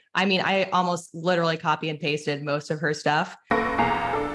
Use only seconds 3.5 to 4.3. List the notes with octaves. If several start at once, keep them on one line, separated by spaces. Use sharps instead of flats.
A1 A#3 A4 B4 C#6 A#6
B1 E2 A#3 G#4 A#5
D4 A4